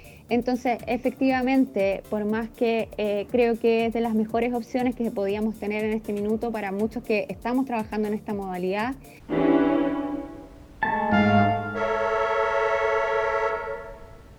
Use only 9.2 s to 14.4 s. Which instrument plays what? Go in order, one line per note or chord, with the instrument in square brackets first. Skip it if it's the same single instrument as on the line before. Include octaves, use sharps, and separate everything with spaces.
[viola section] E3 C#4 [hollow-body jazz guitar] D4 F#4 G4
[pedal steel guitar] G#3 A3 A5
[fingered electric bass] G#2 [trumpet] F5
[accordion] A4 A#4 C#5 E5